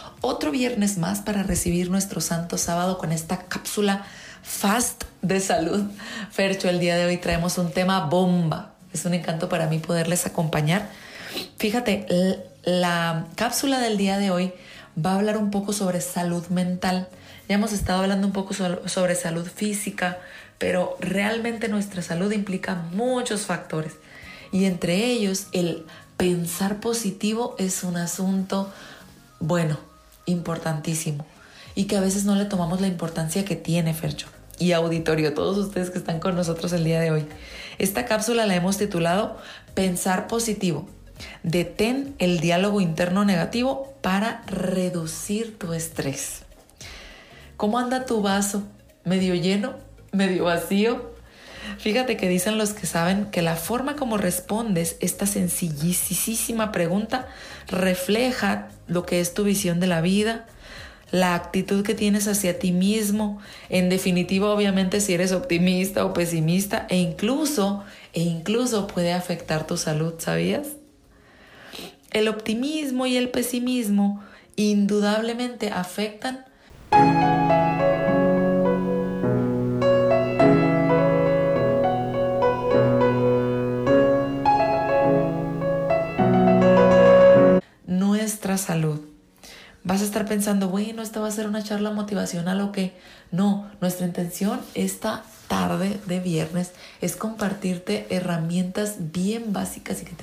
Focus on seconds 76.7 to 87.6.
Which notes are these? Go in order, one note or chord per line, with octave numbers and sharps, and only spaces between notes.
C#3 E3 G#3 G#5
F#5
E5
C#5
C#5
C#3 F#3 C#5
C#5
B4
B2 G#3
C#5
E5
C#3 E3 G#3 E5
B4
C#5
C#5
B2 G#3 C#5
F#5
C#5
B4
B2 G#3 C#5
B4
C#3 G#3 C#5
G#5
E5
E5
C#5
C#3 E3 G#3
C#5
E5
B2 F#3 F#5
F#5
E5
C#5
B4
C#5
C#5
C#5
C#3 F#3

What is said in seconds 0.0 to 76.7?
otro viernes más para recibir nuestro santo sábado con esta cápsula fast de salud. Fercho, el día de hoy traemos un tema bomba. Es un encanto para mí poderles acompañar. Fíjate, la cápsula del día de hoy va a hablar un poco sobre salud mental. Ya hemos estado hablando un poco sobre salud física, pero realmente nuestra salud implica muchos factores y entre ellos el pensar positivo es un asunto, bueno, importantísimo y que a veces no le tomamos la importancia que tiene, Fercho. Y auditorio, todos ustedes que están con nosotros el día de hoy. Esta cápsula la hemos titulado Pensar positivo Detén el diálogo interno negativo para reducir tu estrés. ¿Cómo anda tu vaso? ¿Medio lleno? ¿Medio vacío? Fíjate que dicen los que saben que la forma como respondes esta sencillísima pregunta refleja lo que es tu visión de la vida, la actitud que tienes hacia ti mismo, en definitiva obviamente si eres optimista o pesimista e incluso e incluso puede afectar tu salud, ¿sabías? El optimismo y el pesimismo indudablemente afectan